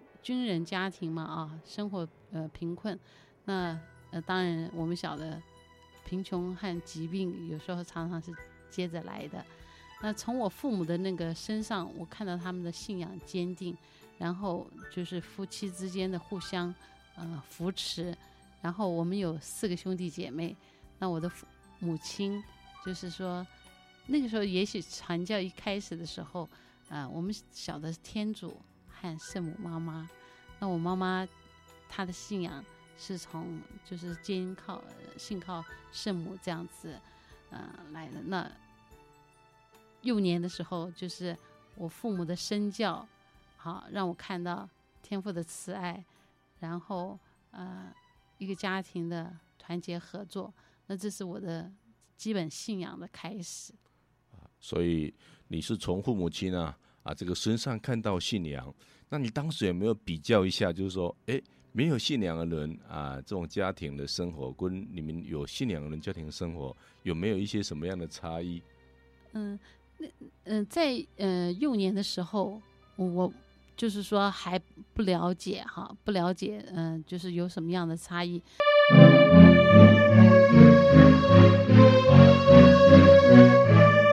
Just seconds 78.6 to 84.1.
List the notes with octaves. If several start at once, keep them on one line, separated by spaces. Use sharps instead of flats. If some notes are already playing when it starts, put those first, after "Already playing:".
Already playing: D5
C#3 E3 G#3 C4
F2 C3 F3 G#3 D5
G#2 F3 A3 C4
A2 F#3 A3 C#5
F#2 D3 F3 A#3
E2 C3 D#3 G#3 C4
G#2 F3 G#3 C4
A2 F#3 A3 C4 C5
F#2 C#3 F#3 A#3 C#5
E2 C#3 F#3 B3 C#5
F#2 D#3 G3 C4
B2 F#3 B3
A2 E3 G#3 D5